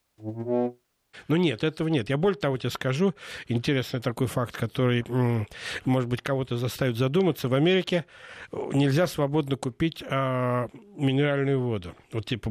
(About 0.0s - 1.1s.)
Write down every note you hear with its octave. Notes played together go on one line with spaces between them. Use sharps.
A2
A#2
B2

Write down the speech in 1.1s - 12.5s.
Но нет, этого нет. Я более того тебе скажу, интересный такой факт, который, может быть, кого-то заставит задуматься. В Америке нельзя свободно купить а, минеральную воду. Вот типа